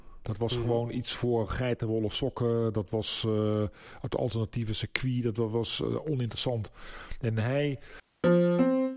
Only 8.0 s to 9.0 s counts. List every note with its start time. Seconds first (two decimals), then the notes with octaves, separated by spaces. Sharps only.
8.24 F3
8.59 C4